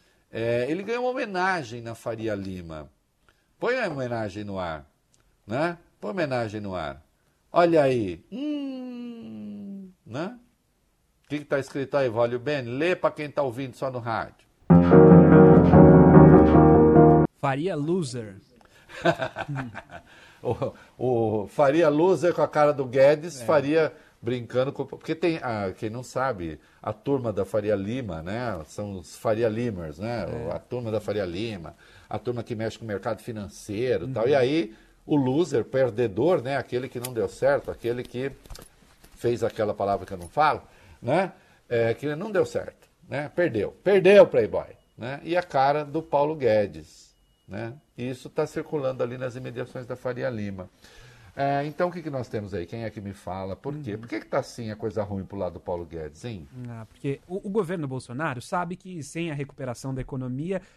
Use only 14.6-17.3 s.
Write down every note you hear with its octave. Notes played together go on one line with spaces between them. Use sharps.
F2
D#3 F#3 A#3
F2
D#3 F#3 A#3
F1
D#2 D#3 F#3 C#4
F1
D#2 D#3 F#3 C#4
D#2
D#3 A#3 F4
D#2
D#3 A#3 F4